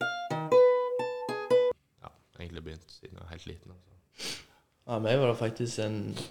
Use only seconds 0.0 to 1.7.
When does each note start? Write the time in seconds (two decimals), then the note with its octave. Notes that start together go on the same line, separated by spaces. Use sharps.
0.01 F5
0.30 D#3
0.52 B4
0.99 A5
1.29 G#4
1.50 B4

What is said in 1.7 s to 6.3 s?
ja, egentlig begynte siden jeg var helt liten. Altså. Ja, meg var det faktisk en,